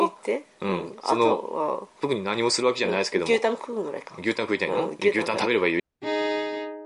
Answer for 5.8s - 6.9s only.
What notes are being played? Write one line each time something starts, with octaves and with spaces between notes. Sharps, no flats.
D#4 G#4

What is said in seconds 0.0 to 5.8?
行って。うん。あそのと特に何もするわけじゃないですけども。は牛タン食うぐらいか。牛タン食いたいの、うん牛タン食べればいいよ。